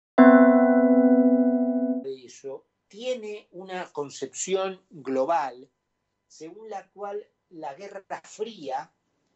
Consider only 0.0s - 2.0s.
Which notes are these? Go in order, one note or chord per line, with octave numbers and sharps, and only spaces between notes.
B3 C4 B4 E5